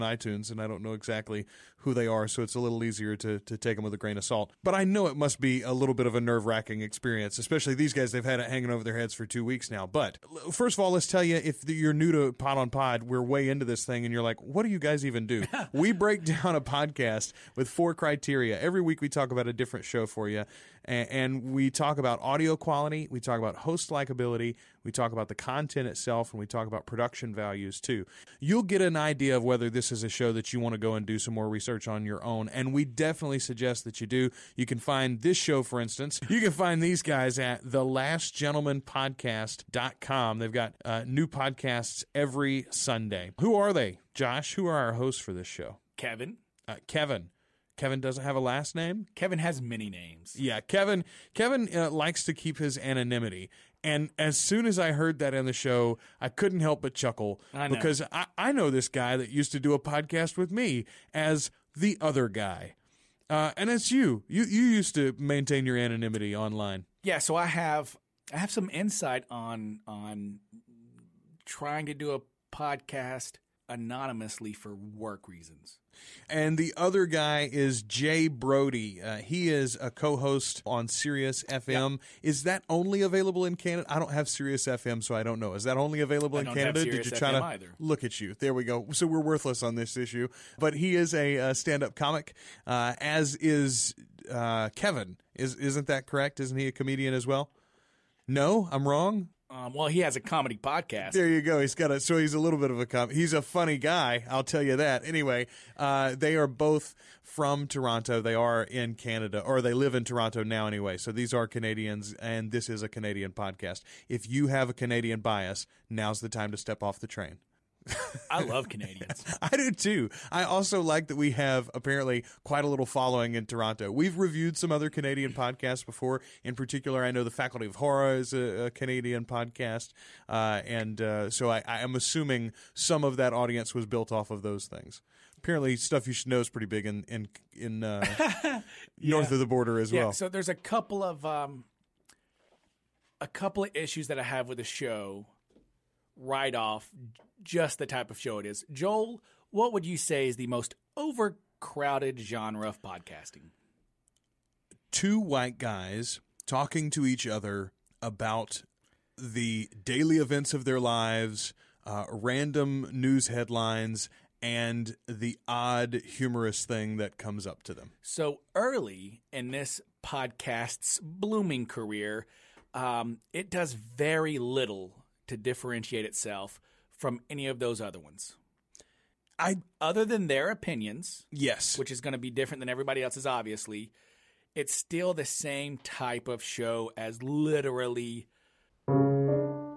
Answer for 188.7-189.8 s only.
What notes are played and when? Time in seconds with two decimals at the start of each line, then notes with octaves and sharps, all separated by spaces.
188.88 C#3
189.28 D4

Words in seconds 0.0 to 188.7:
iTunes, and I don't know exactly who they are, so it's a little easier to to take them with a grain of salt. But I know it must be a little bit of a nerve wracking experience, especially these guys. They've had it hanging over their heads for two weeks now. But first of all, let's tell you if you're new to Pod on Pod, we're way into this thing, and you're like, what do you guys even do? we break down a podcast with four criteria every week. We talk about a different show for you, and, and we talk about audio quality, we talk about host likability, we talk about the content itself, and we talk about production values too. You'll get an idea of whether this is a show that you want to go and do some more research on your own, and we definitely suggest that you do. You can find this show, for instance, you can find these guys at thelastgentlemenpodcast.com. They've got uh, new podcasts every Sunday. Who are they? Josh, who are our hosts for this show? Kevin, Uh, Kevin. Kevin doesn't have a last name. Kevin has many names. Yeah, Kevin. Kevin uh, likes to keep his anonymity, and as soon as I heard that in the show, I couldn't help but chuckle I because I, I know this guy that used to do a podcast with me as the other guy, uh, and it's you. You you used to maintain your anonymity online. Yeah, so I have I have some insight on on trying to do a podcast anonymously for work reasons. And the other guy is Jay Brody. Uh, he is a co-host on Sirius FM. Is that only available in Canada? I don't have Sirius FM, so I don't know. Is that only available I in Canada? Did you try FM to either. look at you? There we go. So we're worthless on this issue. But he is a, uh stand-up comic, uh, as is uh, Kevin. Is isn't that correct? Isn't he a comedian as well? No, I'm wrong. Um, well, he has a comedy podcast. There you go. He's got a so he's a little bit of a com- he's a funny guy. I'll tell you that. Anyway, uh, they are both from Toronto. They are in Canada, or they live in Toronto now. Anyway, so these are Canadians, and this is a Canadian podcast. If you have a Canadian bias, now's the time to step off the train. I love Canadians. I do too. I also like that we have apparently quite a little following in Toronto. We've reviewed some other Canadian podcasts before. In particular, I know the Faculty of Horror is a, a Canadian podcast, uh, and uh, so I, I am assuming some of that audience was built off of those things. Apparently, stuff you should know is pretty big in in in uh, north of the border as Yeah, well. so there's a couple of um, a couple of issues that I have with the show right off just the type of show it is. Joel, what would you say is the most overcrowded genre of podcasting? two white guys talking to each other about the daily events of their lives, uh, random news headlines, and the odd humorous thing that comes up to them. So early in this podcast's blooming career, um, it does very little to differentiate itself from any of those other ones. I Other than their opinions, yes, which is going to be different than everybody else's, obviously, it's still the same type of show as literally